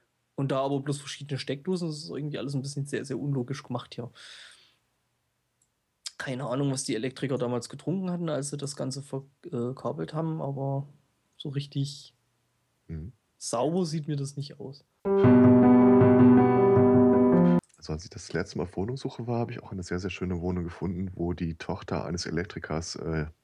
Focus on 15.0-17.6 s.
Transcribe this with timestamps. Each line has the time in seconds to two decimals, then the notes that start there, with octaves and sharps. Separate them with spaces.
15.05 G3
15.24 B2
15.44 B2
15.63 B3
15.81 G3
16.01 B2
16.19 B2
16.37 B3
16.57 G3
16.76 B2
16.94 B2
17.13 B3
17.32 F3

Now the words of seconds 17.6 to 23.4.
Also als ich das letzte Mal auf Wohnungssuche war, habe ich auch eine sehr, sehr schöne Wohnung gefunden, wo die Tochter eines Elektrikers äh,